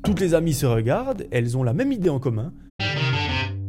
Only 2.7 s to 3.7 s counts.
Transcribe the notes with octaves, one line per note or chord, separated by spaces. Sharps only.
G#2 G3
D3
C3 D#3
G2 D3
F2
C3
G2